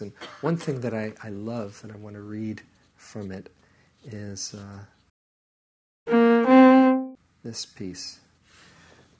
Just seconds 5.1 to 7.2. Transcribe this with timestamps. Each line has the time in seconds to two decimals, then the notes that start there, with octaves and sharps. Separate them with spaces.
6.09 A#3
6.48 C4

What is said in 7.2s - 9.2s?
this piece.